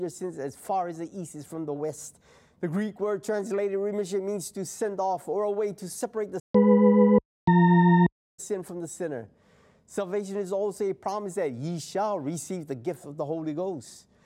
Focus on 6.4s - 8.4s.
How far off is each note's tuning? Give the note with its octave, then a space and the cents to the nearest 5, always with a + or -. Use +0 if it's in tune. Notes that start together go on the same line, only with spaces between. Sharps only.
G#3 +0 B4 +0
F3 +0 A#5 -30